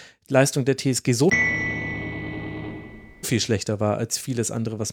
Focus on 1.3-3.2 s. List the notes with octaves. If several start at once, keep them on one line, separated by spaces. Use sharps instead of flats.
A1 D#2 A2 B6 C#7